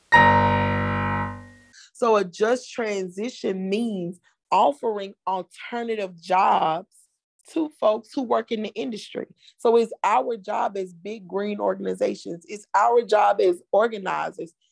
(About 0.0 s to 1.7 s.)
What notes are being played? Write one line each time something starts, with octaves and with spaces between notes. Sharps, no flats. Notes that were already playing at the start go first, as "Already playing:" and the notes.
G1 A#5 A#6